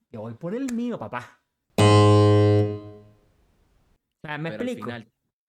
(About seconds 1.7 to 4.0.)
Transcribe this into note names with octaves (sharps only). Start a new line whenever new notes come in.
G#2